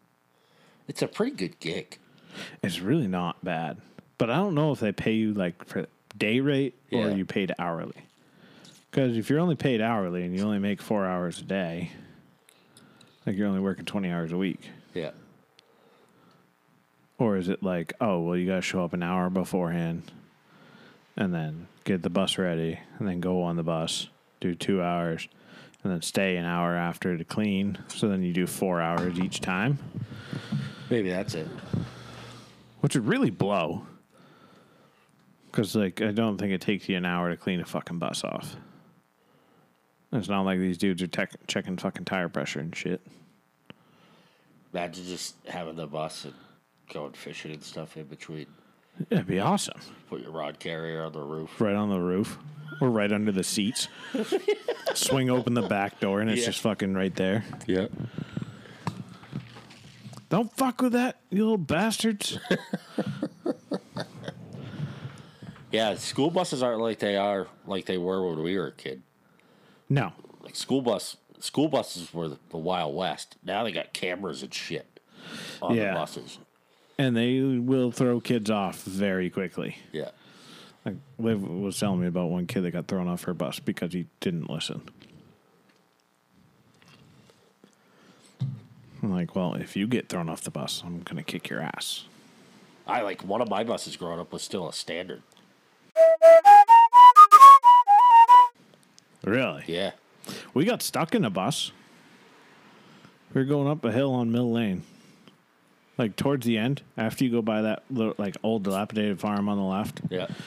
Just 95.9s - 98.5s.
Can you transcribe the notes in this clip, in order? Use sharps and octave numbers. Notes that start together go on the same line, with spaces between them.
E5
E5
G#5
A#5
B5
D#6
D#6
C#6
B5
G#5
B5
A#5
B5